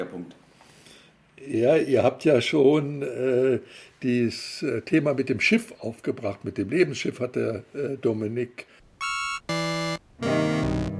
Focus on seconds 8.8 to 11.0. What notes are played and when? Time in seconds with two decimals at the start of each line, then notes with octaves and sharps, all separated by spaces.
9.01 C#6 E6 F6
9.49 E3 D5 C7
10.22 G2 C3 D#3 A#3
10.63 B1 G2